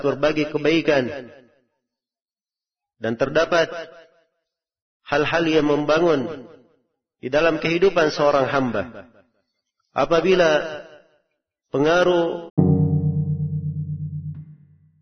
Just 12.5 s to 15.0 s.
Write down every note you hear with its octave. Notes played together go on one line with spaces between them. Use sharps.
F#2 D3 D#3